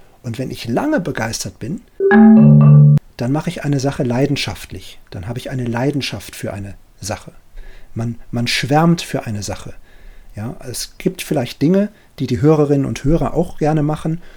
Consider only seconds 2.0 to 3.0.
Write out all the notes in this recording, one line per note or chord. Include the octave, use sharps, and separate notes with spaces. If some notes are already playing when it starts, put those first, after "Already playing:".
Already playing: G4
A3
D3
D3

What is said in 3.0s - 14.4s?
dann mache ich eine Sache leidenschaftlich. Dann habe ich eine Leidenschaft für eine Sache. Man, man schwärmt für eine Sache. Ja, es gibt vielleicht Dinge, die die Hörerinnen und Hörer auch gerne machen,